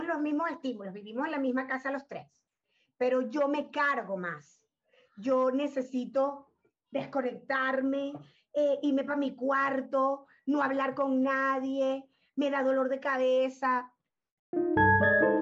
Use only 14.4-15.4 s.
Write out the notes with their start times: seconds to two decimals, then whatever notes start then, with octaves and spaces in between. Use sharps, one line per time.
14.53 D#4 F4
14.76 C2 G2 A4 A5 G#6
15.00 G#3 D5 D#5 G#6 A6
15.21 D#4 E4 A4 C5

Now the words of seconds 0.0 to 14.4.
los mismos estímulos, vivimos en la misma casa los tres, pero yo me cargo más. Yo necesito desconectarme, eh, irme para mi cuarto, no hablar con nadie, me da dolor de cabeza.